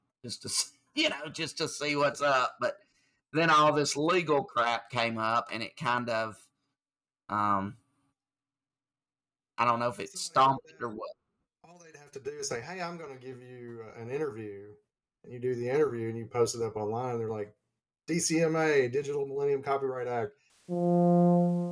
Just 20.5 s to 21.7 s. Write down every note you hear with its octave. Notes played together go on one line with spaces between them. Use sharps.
F3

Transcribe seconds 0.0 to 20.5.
just to, you know, just to see what's up. But then all this legal crap came up, and it kind of, um, I don't know if it stomped it or what. All they'd have to do is say, "Hey, I'm going to give you uh, an interview," and you do the interview and you post it up online. They're like, "DCMA, Digital Millennium Copyright Act."